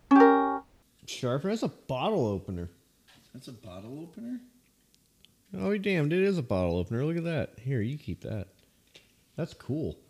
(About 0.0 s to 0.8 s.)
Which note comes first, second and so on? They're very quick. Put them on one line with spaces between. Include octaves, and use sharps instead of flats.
C#4 G4 A#4